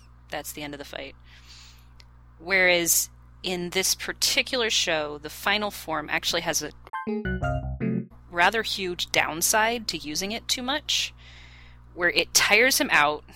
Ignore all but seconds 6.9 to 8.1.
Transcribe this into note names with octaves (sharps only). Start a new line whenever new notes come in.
A5 C6 G6
A3 G#4
C2 F#3 F#6
G1 C2 C3 D#5 F5 F6
C2
C3 F3 F#3 A3